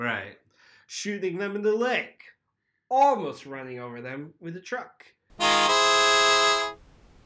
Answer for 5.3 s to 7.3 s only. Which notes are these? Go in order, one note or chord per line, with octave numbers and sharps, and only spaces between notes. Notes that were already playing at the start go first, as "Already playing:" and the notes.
D#3 G#3 F4
E4 G#4 C5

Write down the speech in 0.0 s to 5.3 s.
Right. Shooting them in the leg, almost running over them with a truck,